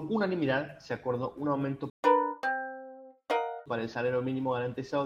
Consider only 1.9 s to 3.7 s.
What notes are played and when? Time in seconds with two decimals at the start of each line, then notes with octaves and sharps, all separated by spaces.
2.04 D4 A#4 B4
2.43 C4
3.30 A#4 D#5 F5 F#5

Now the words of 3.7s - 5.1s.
para el salario mínimo garantizado